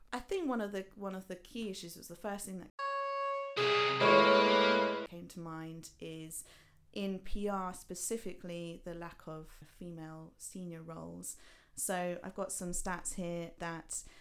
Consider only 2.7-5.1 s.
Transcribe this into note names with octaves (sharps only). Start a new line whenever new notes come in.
C#5
C2 C3 G#4
A2 G#3 A#3 B4 C#5 C#6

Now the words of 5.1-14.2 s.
came to mind is in PR specifically the lack of female senior roles. So I've got some stats here that